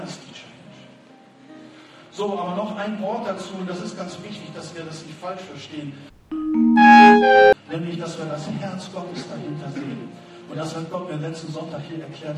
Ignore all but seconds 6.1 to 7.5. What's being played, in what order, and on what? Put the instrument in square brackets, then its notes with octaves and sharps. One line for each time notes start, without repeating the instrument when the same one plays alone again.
[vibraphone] D#4
A#3
[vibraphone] G3 [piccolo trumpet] G#5
[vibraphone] G#4
[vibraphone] C5 [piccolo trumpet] G5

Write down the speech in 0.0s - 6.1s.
ist die Challenge. So, aber noch ein Wort dazu, und das ist ganz wichtig, dass wir das nicht falsch verstehen,